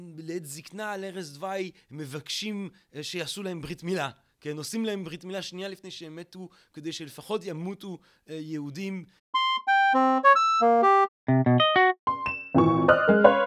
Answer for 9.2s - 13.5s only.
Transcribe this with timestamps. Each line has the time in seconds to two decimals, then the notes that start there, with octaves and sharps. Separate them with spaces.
9.34 C6
9.68 G5
9.94 C4
10.24 C#5
10.35 E6
10.61 A#3
10.82 G4
11.28 C3
11.46 B2
11.60 D#5
11.76 F#4
12.07 C6
12.26 E7
12.55 G#1 A#2 E3 C#6
12.88 C5 D5 D#5 D#6 F6 F#6
13.08 G#3 A#4
13.24 B4 C#5 F5 C6 F#6